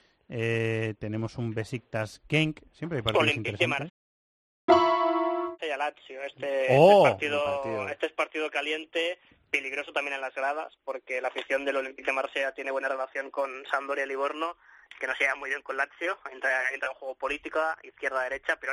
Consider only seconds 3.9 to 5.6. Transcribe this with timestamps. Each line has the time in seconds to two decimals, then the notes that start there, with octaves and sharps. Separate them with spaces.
4.68 E4 F4 E5 A#5 B5 C#6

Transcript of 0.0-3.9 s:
Eh, tenemos un Besiktas Genk, siempre hay partidos Olympique de interesantes.